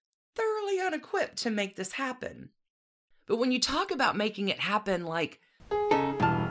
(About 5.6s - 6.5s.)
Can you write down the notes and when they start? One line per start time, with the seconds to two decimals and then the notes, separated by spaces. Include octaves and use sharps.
5.71 G#4
5.91 C#3 D#4 A4
6.20 E1 G2 E3 A5 F6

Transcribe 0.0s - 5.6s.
thoroughly unequipped to make this happen. But when you talk about making it happen, like